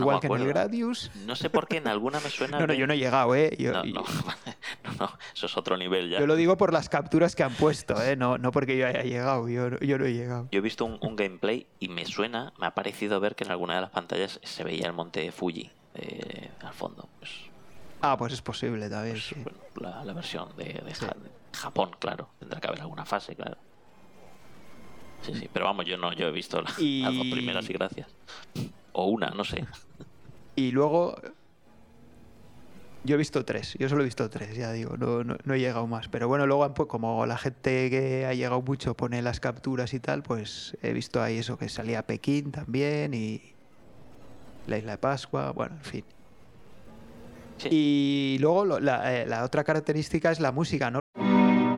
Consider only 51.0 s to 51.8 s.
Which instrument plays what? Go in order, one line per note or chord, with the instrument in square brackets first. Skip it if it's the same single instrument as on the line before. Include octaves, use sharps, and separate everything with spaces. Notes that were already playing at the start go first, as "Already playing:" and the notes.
[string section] B2 G3 B3 D#4